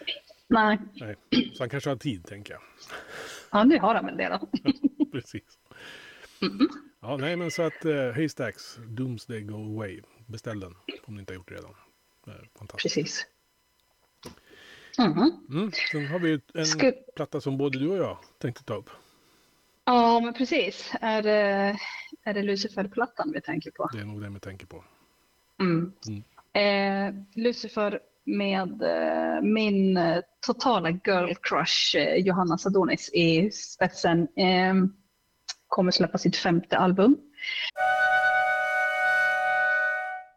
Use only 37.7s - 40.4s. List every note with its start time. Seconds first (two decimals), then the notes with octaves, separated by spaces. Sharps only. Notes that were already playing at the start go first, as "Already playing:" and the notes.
37.77 D5 D#5 F#5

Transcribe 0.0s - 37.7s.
nej. nej. Så han kanske har tid, tänker jag. Ja, det har han väl det då. Precis. Mm. Ja, nej men så att uh, Haystacks Doomsday Go Away. Beställ den om ni inte har gjort det redan. fantastiskt. Precis. Mm. Mm. Sen har vi en Sku... platta som både du och jag tänkte ta upp. Ja, men precis. Är det, är det Lucifer-plattan vi tänker på? Det är nog den vi tänker på. Mm. mm. Eh, Lucifer med eh, min eh, totala girl crush eh, Johanna Sadonis i spetsen eh, kommer släppa sitt femte album